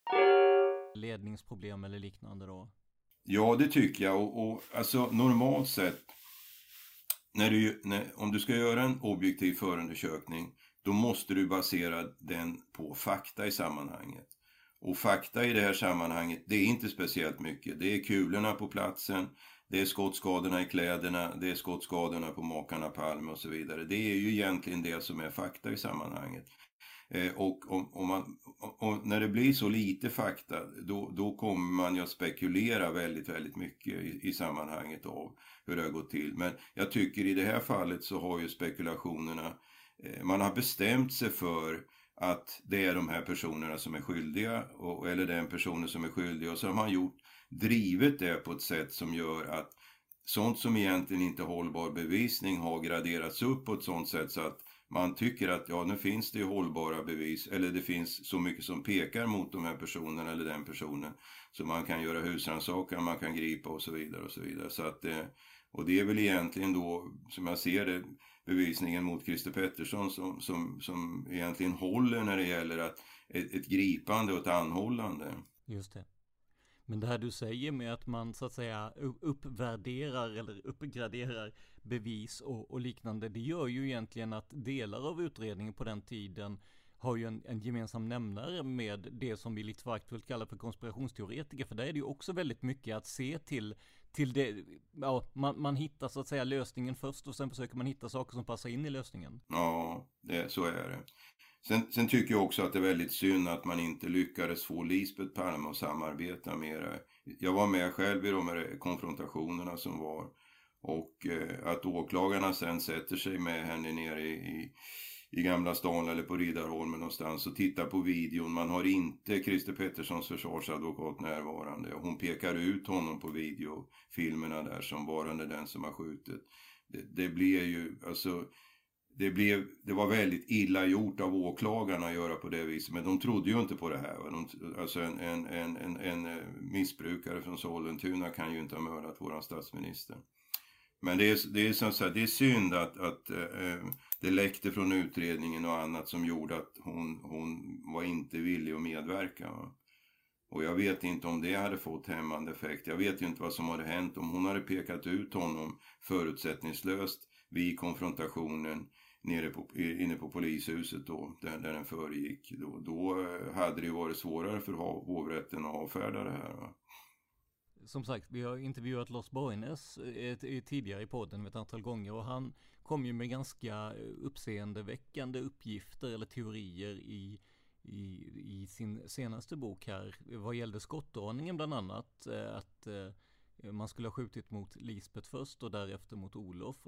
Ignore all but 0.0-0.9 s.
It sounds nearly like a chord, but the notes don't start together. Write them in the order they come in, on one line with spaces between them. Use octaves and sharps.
A#5 F#5 G4 A#4 C#5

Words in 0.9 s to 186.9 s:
ledningsproblem eller liknande då? Ja, det tycker jag och, och alltså normalt sett när du, när, om du ska göra en objektiv förundersökning då måste du basera den på fakta i sammanhanget. Och fakta i det här sammanhanget, det är inte speciellt mycket. Det är kulorna på platsen, det är skottskadorna i kläderna, det är skottskadorna på makarna Palme och så vidare. Det är ju egentligen det som är fakta i sammanhanget. Eh, och, om, om man, och när det blir så lite fakta, då, då kommer man ju att spekulera väldigt, väldigt mycket i, i sammanhanget av hur det har gått till. Men jag tycker i det här fallet så har ju spekulationerna, eh, man har bestämt sig för att det är de här personerna som är skyldiga och, eller den personen som är skyldig och så har man gjort, drivit det på ett sätt som gör att sånt som egentligen inte är hållbar bevisning har graderats upp på ett sånt sätt så att man tycker att ja, nu finns det ju hållbara bevis eller det finns så mycket som pekar mot de här personerna eller den personen. Så man kan göra husrannsakan, man kan gripa och så vidare och så vidare. Så att, eh, och det är väl egentligen då, som jag ser det, bevisningen mot Christer Pettersson som, som, som egentligen håller när det gäller att ett, ett gripande och ett anhållande. Just det. Men det här du säger med att man så att säga uppvärderar eller uppgraderar bevis och, och, liknande, det gör ju egentligen att delar av utredningen på den tiden har ju en, en gemensam nämnare med det som vi lite föraktfullt kallar för konspirationsteoretiker, för där är det ju också väldigt mycket att se till, till det, ja, man, man hittar så att säga lösningen först och sen försöker man hitta saker som passar in i lösningen. Ja, det, så är det. Sen, sen, tycker jag också att det är väldigt synd att man inte lyckades få Lisbeth Palme att samarbeta mer. Jag var med själv i de här konfrontationerna som var. Och eh, att åklagarna sen sätter sig med henne nere i, i, i Gamla stan eller på Riddarholmen någonstans och tittar på videon. Man har inte Christer Petterssons försvarsadvokat närvarande. Hon pekar ut honom på videofilmerna där som varande den som har skjutit. Det, det blev ju, alltså det, blev, det var väldigt illa gjort av åklagarna att göra på det viset. Men de trodde ju inte på det här. De, alltså en, en, en, en, en eh, missbrukare från Sollentuna kan ju inte ha mördat våran statsminister. Men det är, det är, som sagt, det är synd att, att äh, det läckte från utredningen och annat som gjorde att hon, hon var inte villig att medverka. Va? Och jag vet inte om det hade fått hämmande effekt. Jag vet ju inte vad som hade hänt om hon hade pekat ut honom förutsättningslöst vid konfrontationen nere på, inne på polishuset då, där, där den föregick. Då, då eh, hade det varit svårare för hovrätten att avfärda det här. Va? Som sagt, vi har intervjuat Lars Borgnäs eh, eh, tidigare i podden ett antal gånger och han kom ju med ganska eh, uppseendeväckande uppgifter eller teorier i, i, i sin senaste bok här vad gällde skottordningen bland annat. Att man skulle ha skjutit mot Lisbeth först och därefter mot Olof